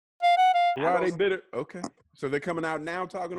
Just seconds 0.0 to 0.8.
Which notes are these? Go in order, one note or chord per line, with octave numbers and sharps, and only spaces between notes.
F5
F#5
F5